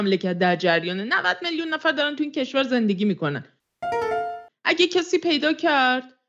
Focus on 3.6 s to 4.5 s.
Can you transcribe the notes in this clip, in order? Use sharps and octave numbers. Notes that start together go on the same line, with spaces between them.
F5
A#4
A4
F5